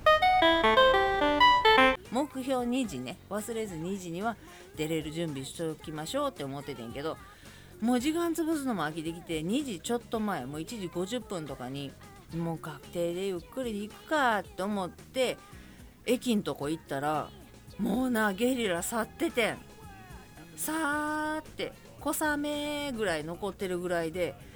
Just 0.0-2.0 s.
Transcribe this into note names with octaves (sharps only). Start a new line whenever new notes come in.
D#5
F#5
E4
A3
C5
G4
D4
B5
A4
C4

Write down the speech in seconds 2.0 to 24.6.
目標2時ね。忘れず2時には 出れる準備しておきましょうって思っててんけど もう時間潰すのも飽きてきて2時ちょっと前もう1時50分とかに もう確定でゆっくり行くかって思って駅んとこ行ったらもうなゲリラ去っててん。さーって小雨ぐらい残ってるぐらいで